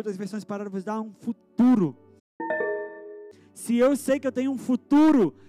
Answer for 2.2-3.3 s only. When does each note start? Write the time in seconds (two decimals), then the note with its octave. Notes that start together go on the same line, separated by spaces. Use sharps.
2.40 E4
2.50 D#5
2.60 G#4